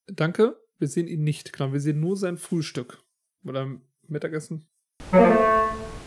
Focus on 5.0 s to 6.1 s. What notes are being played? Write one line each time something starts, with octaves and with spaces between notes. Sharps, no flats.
F#3
A#3
F3
A3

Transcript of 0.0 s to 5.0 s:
Danke. Wir sehen ihn nicht. Genau, wir sehen nur sein Frühstück. Oder Mittagessen.